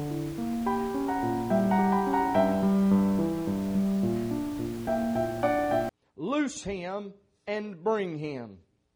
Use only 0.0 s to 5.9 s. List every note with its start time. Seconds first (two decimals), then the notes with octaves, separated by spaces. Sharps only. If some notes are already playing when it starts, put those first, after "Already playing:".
Already playing: D3
0.10 E4
0.38 A#3
0.66 G4 G5 B5
0.94 C#4
1.08 F#5 A#5
1.23 A#2
1.50 G3 E5 G5
1.71 F#5 A#5
1.79 G4
1.92 G5 B5
2.07 C#4
2.13 F#5 A#5
2.35 G2 E5 G5
2.63 G3
2.91 G2
3.19 E3
3.47 G2
3.75 G3
4.03 A#2
4.31 D4
4.59 A#2
4.87 A#3 E5 G5
5.15 A#2 E5 G5
5.43 D4 D5 F#5
5.71 A#2 E5 G5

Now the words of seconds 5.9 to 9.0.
Loose him and bring him.